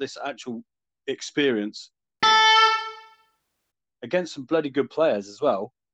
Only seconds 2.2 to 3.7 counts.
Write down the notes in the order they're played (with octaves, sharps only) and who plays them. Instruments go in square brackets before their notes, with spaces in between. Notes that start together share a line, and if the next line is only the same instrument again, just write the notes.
[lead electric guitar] A4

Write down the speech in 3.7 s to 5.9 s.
against some bloody good players as well,